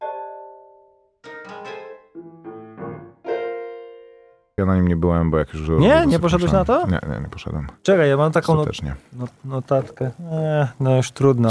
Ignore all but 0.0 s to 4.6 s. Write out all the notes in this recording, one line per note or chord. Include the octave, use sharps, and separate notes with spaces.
G4 C5 D5 D#5 A5
D#4 A#4
G3 G#3
A4 C5 E5 G5 G#5
E3
A2
G#1 F#2 A#2 C#6
F4 A#4 C5